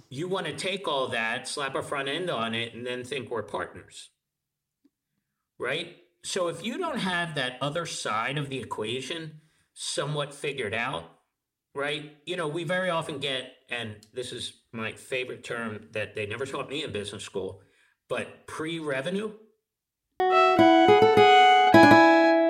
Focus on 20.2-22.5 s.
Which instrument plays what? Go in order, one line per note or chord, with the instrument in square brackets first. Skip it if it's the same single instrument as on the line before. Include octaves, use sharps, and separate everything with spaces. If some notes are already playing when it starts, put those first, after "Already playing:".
Already playing: [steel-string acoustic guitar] F#4
[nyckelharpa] E5
[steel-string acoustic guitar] E4 [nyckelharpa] F#5
[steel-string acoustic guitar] G#4
A4
[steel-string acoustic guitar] G#4 [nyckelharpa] F#5
[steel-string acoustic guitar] E4 [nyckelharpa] G#5
[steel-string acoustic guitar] D4
E4